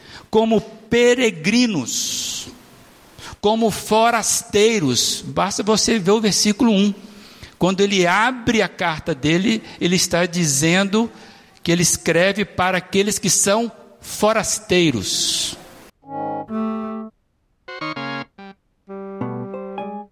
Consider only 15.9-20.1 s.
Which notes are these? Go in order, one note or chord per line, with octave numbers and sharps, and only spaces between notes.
G#2 D#3 C#4
A3 G4
F#4 C5
D#3 D#4 C#5 C6 C#6 F6
C#3 A#3 C#4 G#4 F5 C6
G3
G3
B2 A3 B3
C5
G#3 D5 G#5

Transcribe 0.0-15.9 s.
como peregrinos, como forasteiros. Basta você ver o versículo 1. Quando ele abre a carta dele, ele está dizendo que ele escreve para aqueles que são forasteiros,